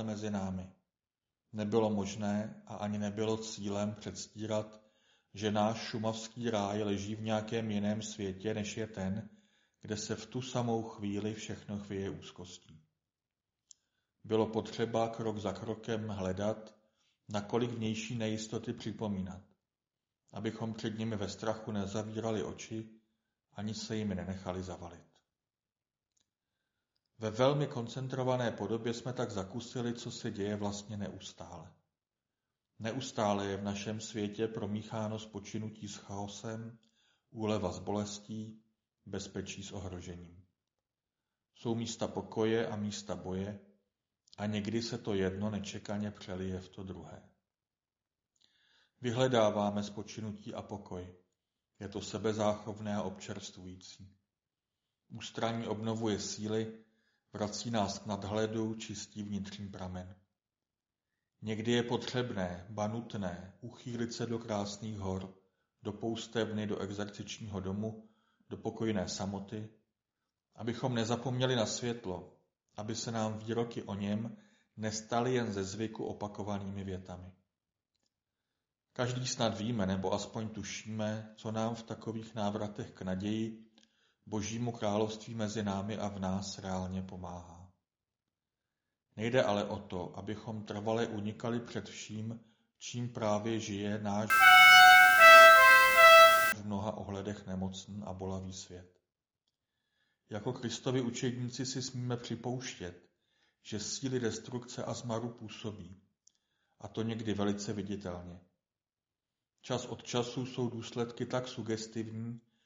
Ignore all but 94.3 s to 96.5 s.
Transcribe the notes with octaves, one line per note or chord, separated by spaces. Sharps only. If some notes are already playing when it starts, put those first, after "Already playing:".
Already playing: E6 G6 C7 E7
F#5
E5 G6 B6 E7
C5
E5